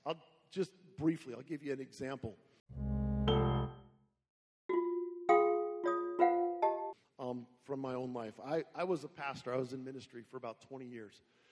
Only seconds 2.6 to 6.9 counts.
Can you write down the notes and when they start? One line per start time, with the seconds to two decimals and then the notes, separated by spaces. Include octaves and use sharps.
2.73 C2 G#3
3.27 F1 A4 G7
4.69 F4 F#4
5.29 F4 G#4 F5 G5 C6 D#6
5.84 F4 C#5 D#6
6.19 F4 B4 C5 F5 F#5
6.62 G4 D#5 A5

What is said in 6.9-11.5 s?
um, from my own life. I, I was a pastor, I was in ministry for about 20 years.